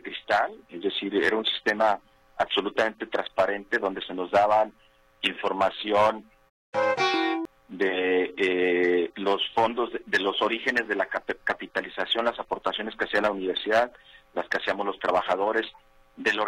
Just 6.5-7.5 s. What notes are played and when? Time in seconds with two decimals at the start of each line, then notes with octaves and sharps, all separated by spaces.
6.74 G#2 C5
6.97 A#3 F#4 G5
7.14 E4